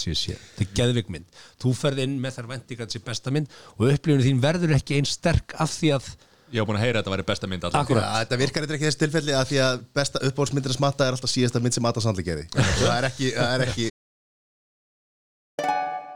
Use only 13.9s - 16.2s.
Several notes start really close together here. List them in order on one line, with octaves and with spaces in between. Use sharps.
D5 F#5 G#5